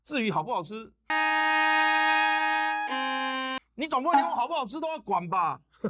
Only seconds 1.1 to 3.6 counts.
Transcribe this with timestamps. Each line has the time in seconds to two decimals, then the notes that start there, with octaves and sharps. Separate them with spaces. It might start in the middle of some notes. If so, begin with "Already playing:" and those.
Already playing: D#4 G#5
2.40 G#5
2.88 C4 G#5